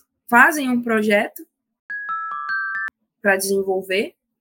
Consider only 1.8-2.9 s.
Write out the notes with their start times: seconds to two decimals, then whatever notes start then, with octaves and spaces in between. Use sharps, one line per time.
1.90 G#6
2.09 E6
2.31 D6
2.49 G6
2.75 A6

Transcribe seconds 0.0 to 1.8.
fazem um projeto